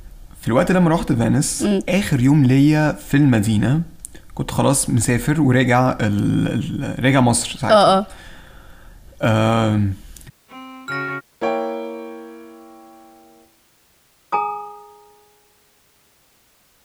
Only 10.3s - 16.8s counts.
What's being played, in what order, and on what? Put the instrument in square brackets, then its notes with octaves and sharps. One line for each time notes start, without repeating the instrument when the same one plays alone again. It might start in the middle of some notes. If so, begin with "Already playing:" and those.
[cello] C4
[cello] C#3 F#4 [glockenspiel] F6 A#6
[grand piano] A#3 E4 C#5 G5
[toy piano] G#4 G#5 A#5 D#6